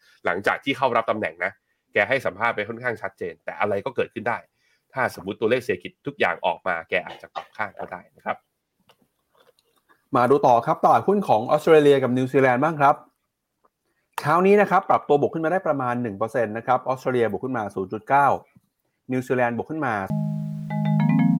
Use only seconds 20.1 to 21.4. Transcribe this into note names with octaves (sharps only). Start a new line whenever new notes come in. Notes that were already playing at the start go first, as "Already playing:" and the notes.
Already playing: D#3 G#3
D#3 G#3
D#3 G#3
F3 A#3
G#3 C4
F3 A#3